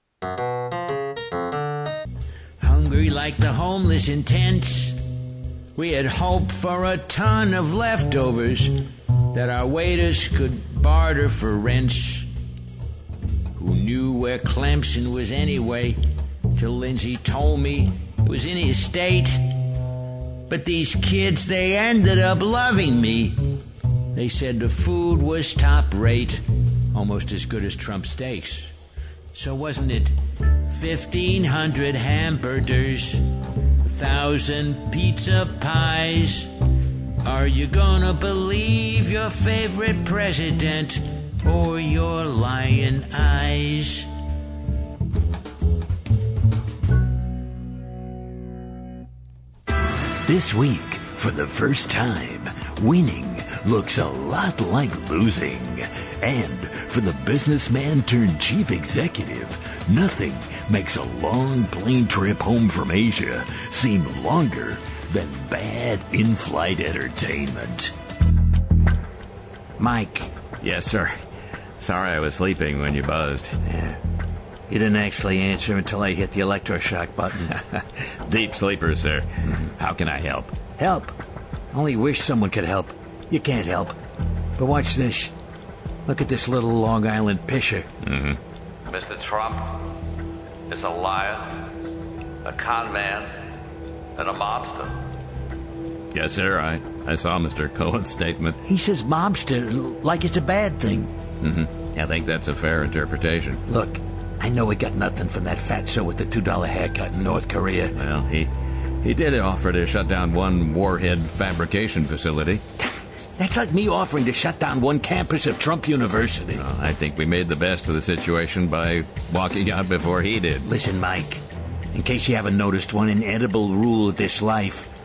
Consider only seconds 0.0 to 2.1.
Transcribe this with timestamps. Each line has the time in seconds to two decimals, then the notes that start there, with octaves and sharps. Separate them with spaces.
0.22 F#2
0.38 B2
0.72 F3
0.89 C#3
1.17 A#4
1.32 F2
1.52 D3
1.86 D#4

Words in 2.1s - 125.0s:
Hungry like the homeless in tents. We had hoped for a ton of leftovers that our waiters could barter for rents. Who knew where Clemson was anyway? Till Lindsey told me it was in his state. But these kids, they ended up loving me. They said the food was top rate, almost as good as Trump steaks. So wasn't it 1,500 hamburgers, a thousand pizza pies? Are you gonna believe your favorite president or your lion eyes. This week, for the first time, winning looks a lot like losing. And for the businessman turned chief executive, nothing makes a long plane trip home from Asia seem longer than bad in flight entertainment. Mike. Yes, sir. Sorry I was sleeping when you buzzed. Yeah. You didn't actually answer until I hit the electroshock button. Deep sleeper, sir. How can I help? Help? Only wish someone could help. You can't help. But watch this. Look at this little Long Island pisher. Mm-hmm. Mr. Trump is a liar, a con man, and a mobster. Yes, sir. I, I saw Mr. Cohen's statement. He says mobster like it's a bad thing. Mm-hmm. I think that's a fair interpretation. Look, I know he got nothing from that fat fatso with the $2 haircut in North Korea. Well, he he did offer to shut down one warhead fabrication facility. That's like me offering to shut down one campus of Trump University. Well, I think we made the best of the situation by walking out before he did. Listen, Mike, in case you haven't noticed one inedible rule of this life,